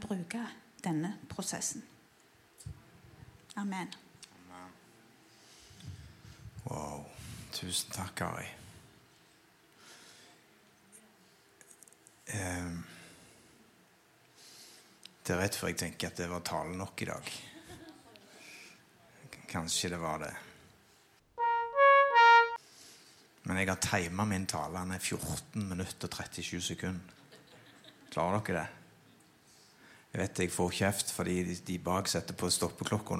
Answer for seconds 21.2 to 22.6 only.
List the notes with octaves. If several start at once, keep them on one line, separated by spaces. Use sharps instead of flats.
A#4
C#5
A#4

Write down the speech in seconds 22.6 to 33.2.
Men jeg har tima min tale. Den er 14 minutter og 37 sekunder. Klarer dere det? Jeg vet jeg får kjeft fordi de bak setter på stoppeklokka